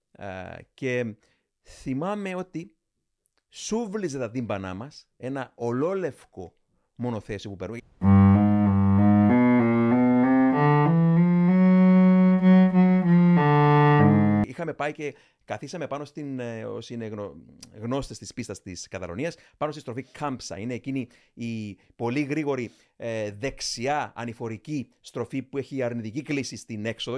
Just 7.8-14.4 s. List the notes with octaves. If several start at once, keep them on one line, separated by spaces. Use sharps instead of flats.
G2
G#2
G2
G#2
B2
A#2
B2
C3
D3
E3
F3
F#3
F#3
F#3
F3
D3
G#2